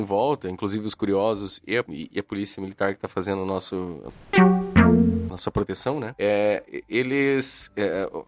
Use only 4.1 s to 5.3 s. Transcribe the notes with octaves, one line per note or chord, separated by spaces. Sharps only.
F#3 F#4 G4
F2 A3 A#3